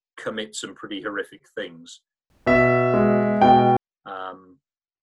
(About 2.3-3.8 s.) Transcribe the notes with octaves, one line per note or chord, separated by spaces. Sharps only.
B2 E5
G#3
B2 G5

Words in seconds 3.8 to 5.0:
Um,